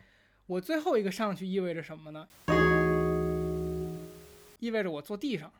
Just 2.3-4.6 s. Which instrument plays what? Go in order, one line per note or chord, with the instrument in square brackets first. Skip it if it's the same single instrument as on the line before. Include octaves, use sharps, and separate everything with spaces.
[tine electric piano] D2 F#4 [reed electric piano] E3 D#4 D#5 [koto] G#4 C#5